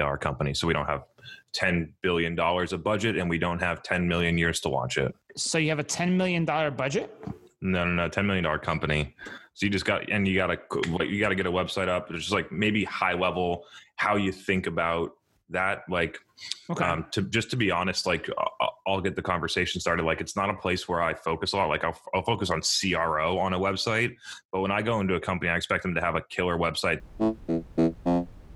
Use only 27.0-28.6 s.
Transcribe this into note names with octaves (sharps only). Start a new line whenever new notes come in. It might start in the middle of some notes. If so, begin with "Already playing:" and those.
A2
E2
E2
F2